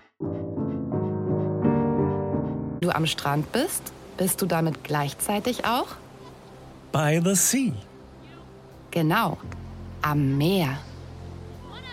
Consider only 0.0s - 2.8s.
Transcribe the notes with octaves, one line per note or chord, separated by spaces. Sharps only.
A1 G2 E3 G3
F2 C#3 E3 A3
G#2 D#3 F#3
G#1 G#2 D#3 F#3
D#2 D3 G3 A#3
G2 D3 G3 A#3
D2 C3 D#3